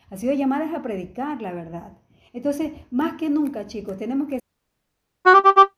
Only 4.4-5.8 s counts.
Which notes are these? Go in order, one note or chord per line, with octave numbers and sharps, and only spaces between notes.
F#4
G4
G4
G4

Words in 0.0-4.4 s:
Ha sido llamada a predicar la verdad. Entonces, más que nunca, chicos, tenemos que